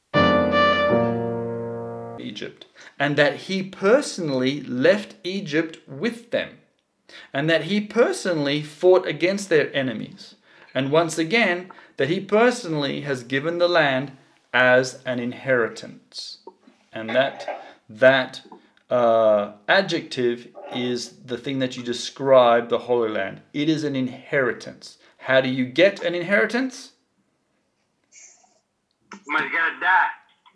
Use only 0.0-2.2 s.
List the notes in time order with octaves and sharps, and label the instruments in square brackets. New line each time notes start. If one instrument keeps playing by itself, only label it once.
[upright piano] F2 D#3 G#3 B3 D4 [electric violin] D5
[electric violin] D5
[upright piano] A#2 F#3 A#3